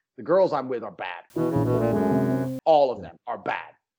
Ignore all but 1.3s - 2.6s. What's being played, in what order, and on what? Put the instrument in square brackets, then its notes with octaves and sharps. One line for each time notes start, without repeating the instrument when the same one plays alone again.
[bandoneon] B2 [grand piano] E3
[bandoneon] C#3
[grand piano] A#1
[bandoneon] B2
[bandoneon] A#2 [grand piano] A3
[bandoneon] F#2 [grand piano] G#3
[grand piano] C3
C4